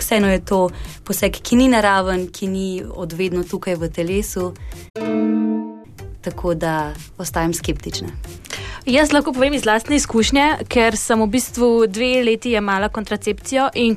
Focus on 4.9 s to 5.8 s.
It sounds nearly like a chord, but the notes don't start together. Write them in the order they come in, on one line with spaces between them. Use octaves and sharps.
A3 D#4 A#3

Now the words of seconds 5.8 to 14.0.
tako da ostajam skeptična. Jaz lahko povem iz lastne izkušnje, ker sem v bistvu dve leti jemala kontracepcijo in